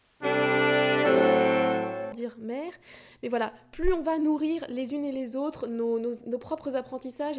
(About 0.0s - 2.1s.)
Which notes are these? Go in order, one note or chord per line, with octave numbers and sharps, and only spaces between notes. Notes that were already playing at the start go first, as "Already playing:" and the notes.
C3 G3 D4 A4
A2 F#3 C4 F#4 A4